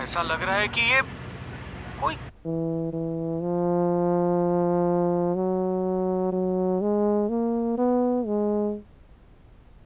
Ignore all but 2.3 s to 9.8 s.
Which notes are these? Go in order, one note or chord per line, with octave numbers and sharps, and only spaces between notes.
E3
E3
F3
F#3
F#3
G#3
A#3
B3
G#3